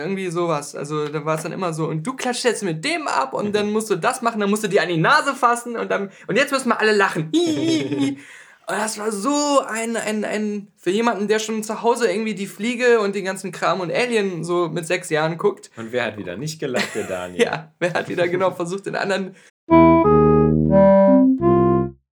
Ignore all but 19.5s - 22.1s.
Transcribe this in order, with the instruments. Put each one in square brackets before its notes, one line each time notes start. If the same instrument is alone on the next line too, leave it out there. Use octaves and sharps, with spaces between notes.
[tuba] E2 [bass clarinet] E4
[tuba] D#2 [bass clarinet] G#4
[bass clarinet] G3
[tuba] C4
[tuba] C2 [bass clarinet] F4